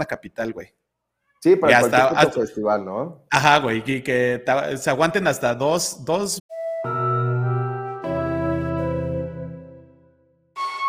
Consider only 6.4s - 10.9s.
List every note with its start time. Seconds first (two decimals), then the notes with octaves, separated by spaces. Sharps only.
6.50 E5
6.84 B2 A#4 E6
7.41 G4
8.04 E2 C3 E3 E4 C#5 E5
8.78 B4 C5
10.57 C#6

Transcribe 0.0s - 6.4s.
Capital, güey. Sí, para cualquier festival, ¿no? Ajá, güey, y que se aguanten hasta dos, dos,